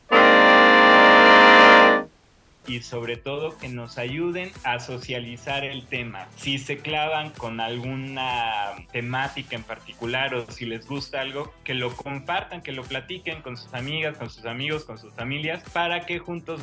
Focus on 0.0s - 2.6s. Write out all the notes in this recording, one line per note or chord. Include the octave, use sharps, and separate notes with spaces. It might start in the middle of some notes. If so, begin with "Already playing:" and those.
D#3 G#3 A#3 C4 D4 D5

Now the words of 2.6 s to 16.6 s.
y sobre todo que nos ayuden a socializar el tema. Si se clavan con alguna temática en particular o si les gusta algo, que lo compartan compartan, que lo platiquen con sus amigas, con sus amigos, con sus familias, para que juntos